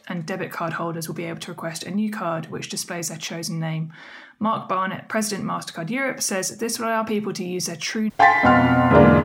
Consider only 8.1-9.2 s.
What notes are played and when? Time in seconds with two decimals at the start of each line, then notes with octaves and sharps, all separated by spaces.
8.19 F5 G5 G#5 C6 A6 B6
8.43 F2 B2 F#5 C6 F6
8.91 E2 G#2 D3 G#3 A#3 D4